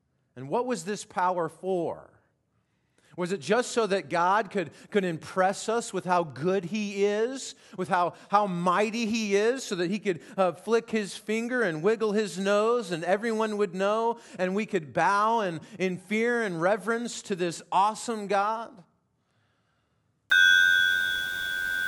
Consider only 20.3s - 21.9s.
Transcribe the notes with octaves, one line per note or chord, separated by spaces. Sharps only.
F#6 G6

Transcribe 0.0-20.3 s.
And what was this power for? Was it just so that God could, could impress us with how good He is, with how, how mighty He is, so that He could uh, flick His finger and wiggle His nose and everyone would know and we could bow and, in fear and reverence to this awesome God?